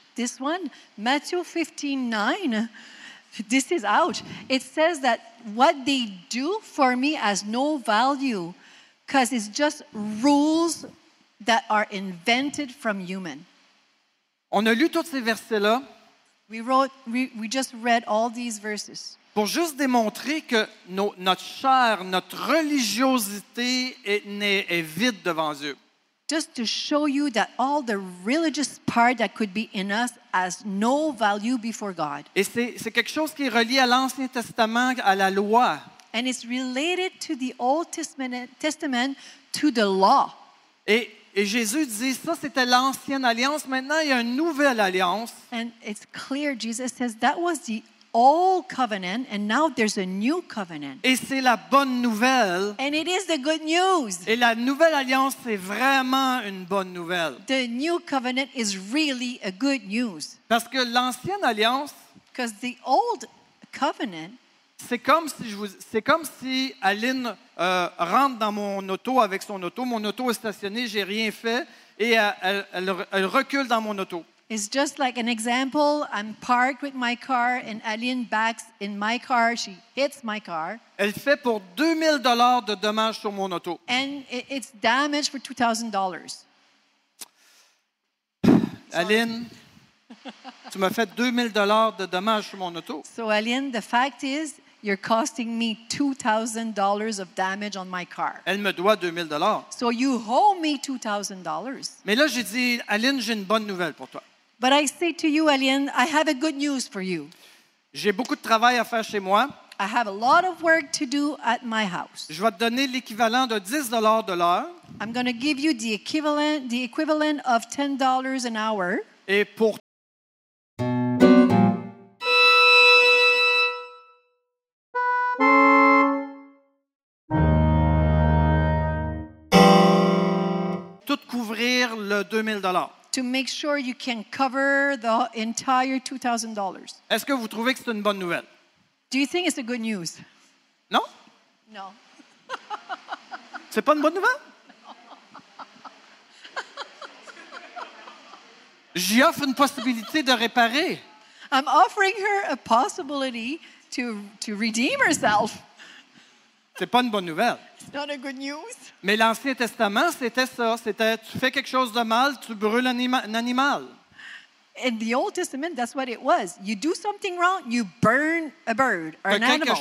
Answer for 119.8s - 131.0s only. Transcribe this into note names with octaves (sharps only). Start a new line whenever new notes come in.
B2
F#3 B3 C4 F#4 C#5 D5
A#2 F3 G3
B4 E6
B4
C#4 A4 C6
D#2 G#2 D#4
G2 F3 G3 A3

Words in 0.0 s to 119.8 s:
This one, Matthew 15 9. This is ouch. It says that what they do for me has no value because it's just rules that are invented from human. On a lu tous ces versets-là We wrote, we, we just read all these verses pour juste démontrer que nos- notre chair, notre religiosité est, n'est- est vide devant Dieu. just to show you that all the religious part that could be in us has no value before God. Et c'est c'est quelque chose qui est relié à l'Ancien Testament, à la loi. And it's related to the Old Testament, Testament to the law. Et, et Jésus dit, ça c'était l'ancienne alliance, maintenant il y a une nouvelle alliance. And it's clear, Jesus says that was the old covenant, and now there's a new covenant. Et c'est la bonne nouvelle. And it is the good news. Et la nouvelle alliance, c'est vraiment une bonne nouvelle. The new covenant is really a good news. Parce que l'ancienne alliance, Because the old covenant, c'est comme si je vous, c'est comme si Aline euh, rentre dans mon auto avec son auto. Mon auto est stationnée, j'ai rien fait, et elle, elle- elle- elle recule dans mon auto. Is just like an example. I'm parked with my car, and Aline backs in my car. She hits my car, Elle fait pour 2000 dollars de dommages sur mon auto. and it- it's damaged for $2,000. Aline, tu m'as fait 2000 dollars de dommages sur mon auto. So, Aline, the fact is, you're costing me $2,000 of damage on my car. Elle me doit 2000 dollars. So, you owe me $2,000. Mais là, j'ai dit, Aline, j'ai une bonne nouvelle pour toi. But I say to you, Aline, I have a good news for you. J'ai beaucoup de travail à faire chez moi. I have a lot of work to do at my house. Je vais te donner l'équivalent de 10 dollars de l'heure. I'm going to give you the equivalent, the equivalent of $10 an hour et pour